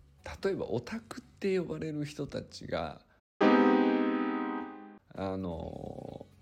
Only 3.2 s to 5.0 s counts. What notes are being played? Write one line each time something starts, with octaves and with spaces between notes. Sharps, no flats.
G#3 B3 C4 D#4 G4 G#4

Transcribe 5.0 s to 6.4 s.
あの